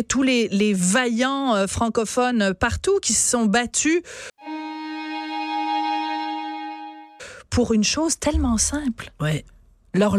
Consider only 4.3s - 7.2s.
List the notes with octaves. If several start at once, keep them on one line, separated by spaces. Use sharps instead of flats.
D#4 G#5